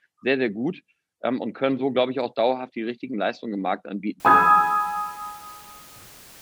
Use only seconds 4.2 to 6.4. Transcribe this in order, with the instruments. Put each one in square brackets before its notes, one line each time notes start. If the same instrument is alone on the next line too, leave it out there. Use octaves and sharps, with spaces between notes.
[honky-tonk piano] G#5 B5 D#6 E6 G#6